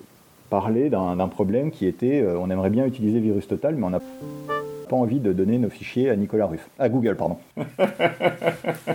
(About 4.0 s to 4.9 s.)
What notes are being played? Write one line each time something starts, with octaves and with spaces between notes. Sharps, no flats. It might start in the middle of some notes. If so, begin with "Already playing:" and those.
Already playing: C4
D3
A4 D5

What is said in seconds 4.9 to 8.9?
pas envie de donner nos fichiers à Nicolas Ruff, à Google, pardon.